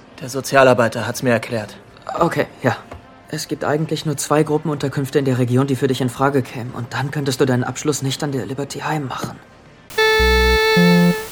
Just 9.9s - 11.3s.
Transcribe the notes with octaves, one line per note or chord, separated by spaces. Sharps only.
A4
B1
F3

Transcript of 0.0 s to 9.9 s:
der Sozialarbeiter hat's mir erklärt. Okay, ja. Es gibt eigentlich nur zwei Gruppenunterkünfte in der Region, die für dich in Frage kämen. Und dann könntest du deinen Abschluss nicht an der Liberty Heim machen.